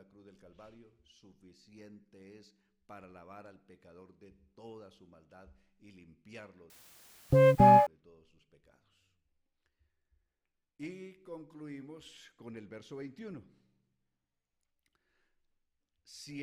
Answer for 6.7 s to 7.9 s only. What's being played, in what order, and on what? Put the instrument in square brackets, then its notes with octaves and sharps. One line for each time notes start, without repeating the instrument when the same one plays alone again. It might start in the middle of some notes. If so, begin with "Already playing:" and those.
[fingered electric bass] C#3 [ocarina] C5
[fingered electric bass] B2 G3 [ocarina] D5 [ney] G#5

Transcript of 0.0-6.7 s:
la cruz del Calvario, suficiente es para lavar al pecador de toda su maldad y limpiarlo